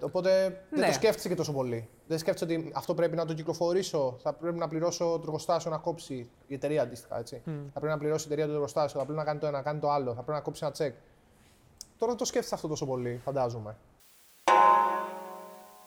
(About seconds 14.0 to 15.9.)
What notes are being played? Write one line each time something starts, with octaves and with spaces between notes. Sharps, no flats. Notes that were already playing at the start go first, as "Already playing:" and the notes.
F#3 G#3